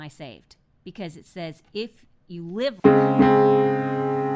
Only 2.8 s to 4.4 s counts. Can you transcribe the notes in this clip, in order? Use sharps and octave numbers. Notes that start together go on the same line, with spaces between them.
C#3 G#3 C4
C#3 G#3 C4